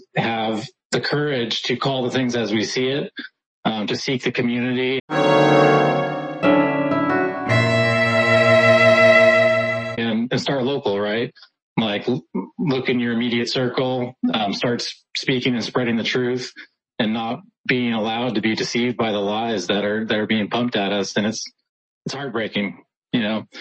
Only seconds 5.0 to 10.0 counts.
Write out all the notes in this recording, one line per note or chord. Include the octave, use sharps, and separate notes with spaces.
D3 D#3 F#3 A#3 C4 C#5
D3 C#4 E4 E5
E4
F#4
A#2 E5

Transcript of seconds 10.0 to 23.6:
and, and start local, right? Like look in your immediate circle, um, start speaking and spreading the truth and not being allowed to be deceived by the lies that are that are being pumped at us. And it's it's heartbreaking, you know.